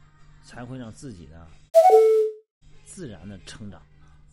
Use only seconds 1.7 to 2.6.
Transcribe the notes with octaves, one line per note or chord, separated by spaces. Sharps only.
E5
F#5
A4